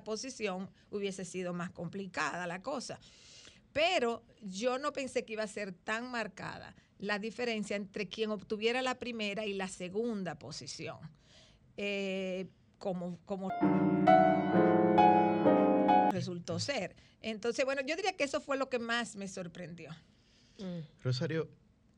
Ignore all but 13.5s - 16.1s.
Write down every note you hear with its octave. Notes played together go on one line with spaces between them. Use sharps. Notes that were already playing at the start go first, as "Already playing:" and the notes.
Already playing: F5
G2 D#3 F#3
E5 F#5
A2 F3 G#3
F#5 G#5
D2 D3 G3 C4 D#4
F#5 G#5